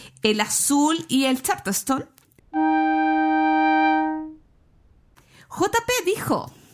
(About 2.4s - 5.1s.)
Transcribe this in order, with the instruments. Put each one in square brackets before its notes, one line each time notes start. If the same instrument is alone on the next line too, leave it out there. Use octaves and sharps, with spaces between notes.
[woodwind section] D#4 [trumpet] G5